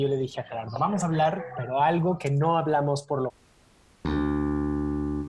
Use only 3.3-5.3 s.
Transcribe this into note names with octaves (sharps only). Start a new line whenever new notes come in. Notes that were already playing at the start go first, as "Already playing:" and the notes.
D2